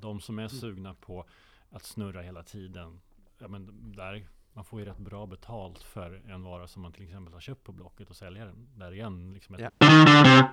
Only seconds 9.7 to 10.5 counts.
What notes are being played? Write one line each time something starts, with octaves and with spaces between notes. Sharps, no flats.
D3
D#3
D3
C3